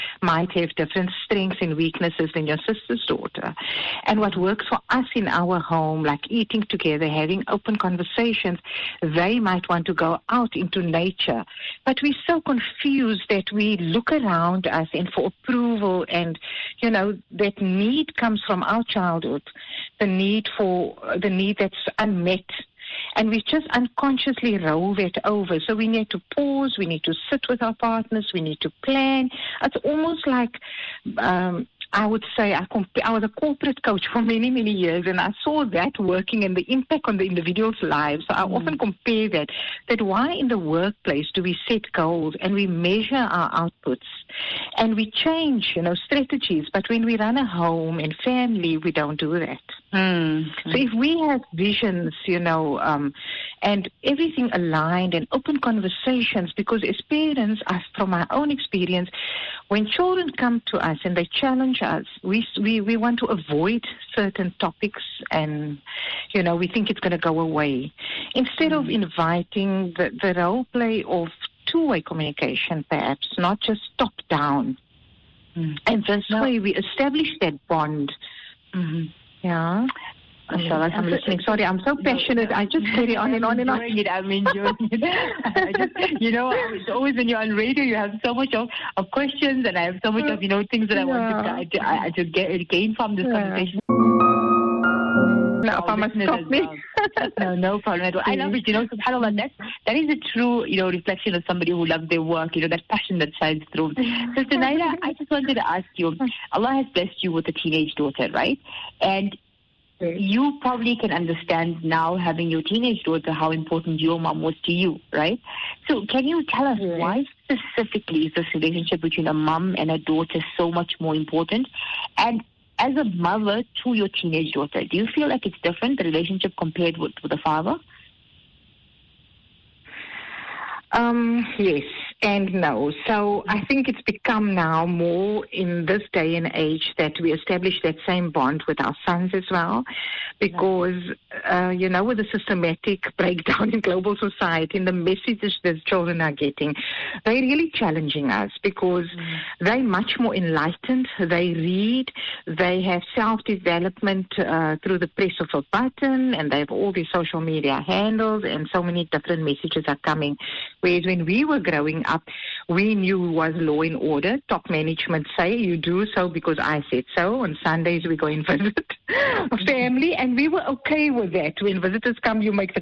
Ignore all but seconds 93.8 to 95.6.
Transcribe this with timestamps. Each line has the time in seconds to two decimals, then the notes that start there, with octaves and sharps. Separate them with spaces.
93.89 A#2 F3 A3 C4 C#6
93.99 D6
94.20 D#6
94.83 F6
95.15 A#2 G3 C4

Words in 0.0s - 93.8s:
might have different strengths and weaknesses than your sister's daughter. And what works for us in our home, like eating together, having open conversations, they might want to go out into nature. But we're so confused that we look around us and for approval and, you know, that need comes from our childhood the need for the need that's unmet and we just unconsciously roll that over. So we need to pause, we need to sit with our partners, we need to plan. It's almost like um, I would say I, comp- I was a corporate coach for many, many years, and I saw that working and the impact on the individual's lives. So I mm. often compare that. That why in the workplace do we set goals and we measure our outputs and we change, you know, strategies, but when we run a home and family, we don't do that. Mm. So if we have visions, you know, um, and everything aligned and open conversations, because as parents, as from my own experience, when children come to us and they challenge us, we, we, we want to avoid certain topics and, you know, we think it's going to go away. Instead mm. of inviting the, the role play of two-way communication, perhaps, not just top-down. Mm. And this no. way we establish that bond. Mm-hmm. Yeah. Mashallah, I'm listening. Sorry, I'm so passionate. I just carry on and on and on. It. I'm enjoying it. I just, you know, it's always when you're on radio, you have so much of, of questions, and I have so much of, you know, things that I want to, to, to get, gain from this yeah. conversation.